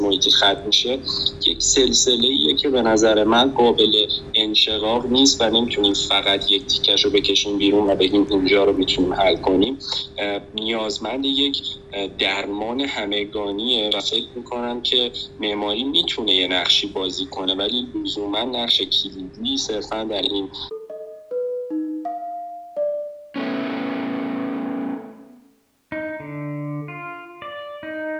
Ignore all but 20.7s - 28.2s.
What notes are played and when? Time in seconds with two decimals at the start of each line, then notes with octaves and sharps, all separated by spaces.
20.71 A4
20.90 D#5
21.31 B4
21.70 D#4
22.05 F5
22.77 D5
23.36 A3 B3 C#4
25.92 D#4
26.20 D3
26.88 F4
27.42 D5
27.83 D#4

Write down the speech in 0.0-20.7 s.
محیطی ختم میشه. یک سلسله که به نظر من قابل انشقاق نیست و نمی‌تونیم فقط یک تیکش رو بکشیم بیرون و بگیم اینجا رو می‌تونیم حل کنیم. نیازمند یک درمان همگانیه و فکر می‌کنم که معماری می‌تونه یه نقشی بازی کنه ولی لزوما نقش کلیدی صرفا در این